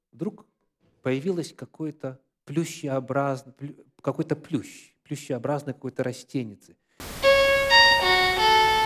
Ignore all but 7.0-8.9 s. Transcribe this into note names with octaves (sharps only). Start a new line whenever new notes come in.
C#5
A#5
F#4
A4